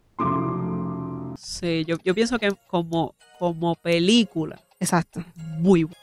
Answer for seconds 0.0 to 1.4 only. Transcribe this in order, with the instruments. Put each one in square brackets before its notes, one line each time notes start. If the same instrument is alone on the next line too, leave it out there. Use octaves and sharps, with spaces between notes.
[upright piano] F1 F2 C#3 F#3 A3 C6 D6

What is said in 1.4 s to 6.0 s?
sí. Yo, yo pienso que como, como película, Exacto. muy bueno.